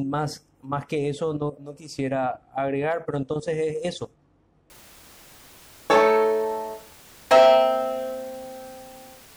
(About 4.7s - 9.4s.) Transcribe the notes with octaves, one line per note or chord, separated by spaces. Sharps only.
A3 D#4 A4 C#5
A#3 C4 E5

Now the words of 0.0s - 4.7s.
más más que eso no, quisiera agregar, pero entonces es eso.